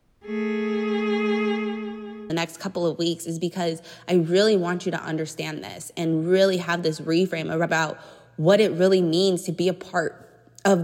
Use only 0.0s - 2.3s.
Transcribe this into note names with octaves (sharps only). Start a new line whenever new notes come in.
A3 G#4